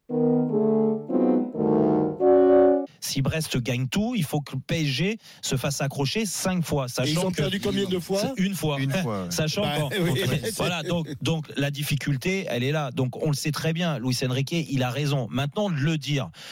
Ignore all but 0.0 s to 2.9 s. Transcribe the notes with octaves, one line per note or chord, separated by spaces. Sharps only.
D#3 B3 A#4
D3 A3 G#4
F#3 G#3 B3 C4 D#4 F4
D2 G2 D#3 A3 D#4 A#4
C#4 F#4 D5